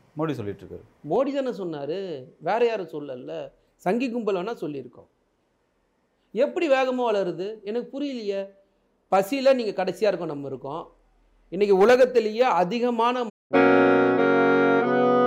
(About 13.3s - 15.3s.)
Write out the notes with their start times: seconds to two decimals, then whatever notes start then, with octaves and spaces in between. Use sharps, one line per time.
13.52 B2 F#3 A#3 C#4
14.17 C#3 F#3 A#3 C#4
14.81 C#3 F#3 B3